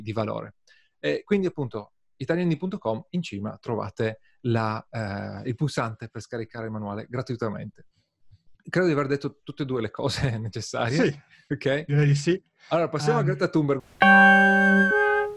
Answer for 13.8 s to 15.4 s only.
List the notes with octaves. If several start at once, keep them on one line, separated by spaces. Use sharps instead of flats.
G3 C#5 G5 G6
G#4